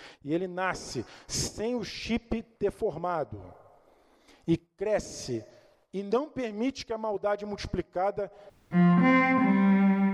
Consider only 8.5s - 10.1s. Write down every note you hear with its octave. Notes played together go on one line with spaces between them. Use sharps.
F3
C4
G3